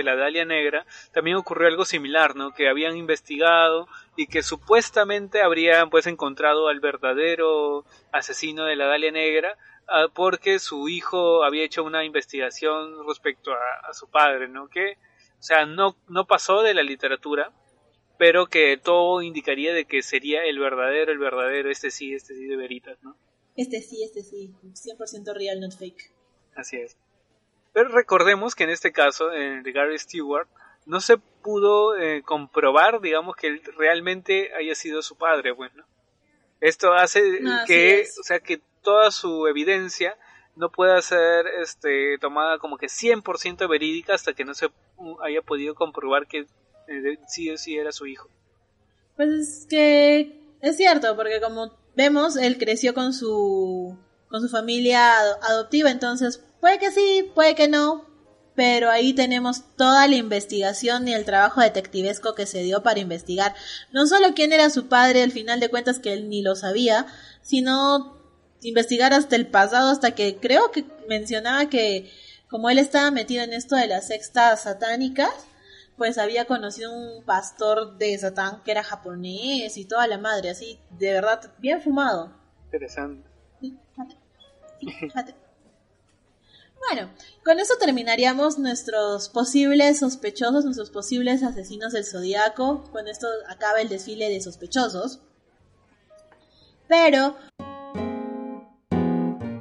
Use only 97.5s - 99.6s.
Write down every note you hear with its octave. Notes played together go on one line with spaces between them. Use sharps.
C#4
G#3 A#3 C4 E5
F3 G#3 B3 E4 F#4 G4
A#2 A#4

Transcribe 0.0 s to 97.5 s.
la Dalia Negra también ocurrió algo similar, ¿no? Que habían investigado y que supuestamente habrían pues encontrado al verdadero asesino de la Dalia Negra ah, porque su hijo había hecho una investigación respecto a, a su padre, ¿no? Que, o sea, no, no pasó de la literatura, pero que todo indicaría de que sería el verdadero, el verdadero, este sí, este sí de veritas, ¿no? Este sí, este sí, 100% real, not fake. Así es. Pero recordemos que en este caso, en de Gary Stewart, no se pudo eh, comprobar, digamos, que él realmente haya sido su padre, bueno. Esto hace que, o sea, que toda su evidencia no pueda ser este, tomada como que 100% verídica hasta que no se haya podido comprobar que eh, sí sí era su hijo. Pues es que es cierto, porque como vemos, él creció con su con su familia adoptiva, entonces puede que sí, puede que no, pero ahí tenemos toda la investigación y el trabajo detectivesco que se dio para investigar no solo quién era su padre, al final de cuentas que él ni lo sabía, sino investigar hasta el pasado, hasta que creo que mencionaba que como él estaba metido en esto de las sextas satánicas, pues había conocido un pastor de Satán que era japonés y toda la madre, así, de verdad, bien fumado. Interesante. Bueno, con eso terminaríamos nuestros posibles sospechosos, nuestros posibles asesinos del zodiaco. Con esto acaba el desfile de sospechosos. Pero